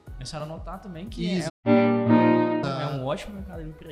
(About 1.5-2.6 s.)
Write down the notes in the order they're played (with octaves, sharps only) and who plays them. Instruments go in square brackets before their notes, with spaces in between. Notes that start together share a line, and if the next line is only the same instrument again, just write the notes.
[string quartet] A#2 G3 D4
A#2 F3 D#4